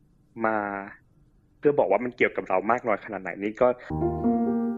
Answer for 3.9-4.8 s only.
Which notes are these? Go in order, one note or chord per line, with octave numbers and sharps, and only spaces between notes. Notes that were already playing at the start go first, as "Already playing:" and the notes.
Already playing: D#2
F4
A#3
G4